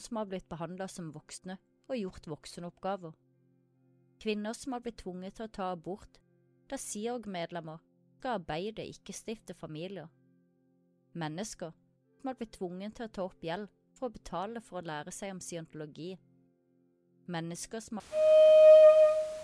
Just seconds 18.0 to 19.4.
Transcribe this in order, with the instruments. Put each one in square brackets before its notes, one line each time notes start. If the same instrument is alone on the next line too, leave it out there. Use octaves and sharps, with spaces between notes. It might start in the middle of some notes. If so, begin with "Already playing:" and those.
[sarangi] D#5